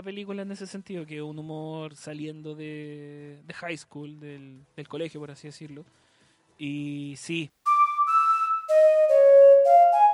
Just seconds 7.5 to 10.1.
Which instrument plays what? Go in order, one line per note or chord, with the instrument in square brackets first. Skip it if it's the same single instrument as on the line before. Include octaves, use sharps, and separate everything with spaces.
[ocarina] D6
E6
D#5
C#5
F5
G#5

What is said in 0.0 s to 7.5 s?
película en ese sentido, que es un humor saliendo de, de high school, del, del colegio, por así decirlo. Y sí,